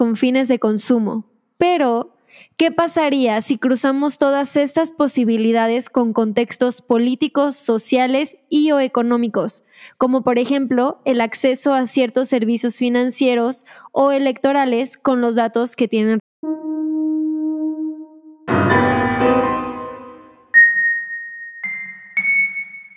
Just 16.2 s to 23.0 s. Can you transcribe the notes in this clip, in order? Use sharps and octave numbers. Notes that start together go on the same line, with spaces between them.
D#4
F#1 G2 A#2 C#3 D#4
A1 A#3 B3 G4 B5 A6
B3 C4 D#4 B4
C6
A#6
C7
C#7